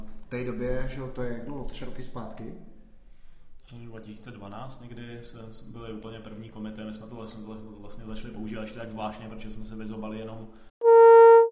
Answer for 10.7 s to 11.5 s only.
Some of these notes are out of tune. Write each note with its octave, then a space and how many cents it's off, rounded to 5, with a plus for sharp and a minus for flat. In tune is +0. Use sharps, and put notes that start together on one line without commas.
A#4 -25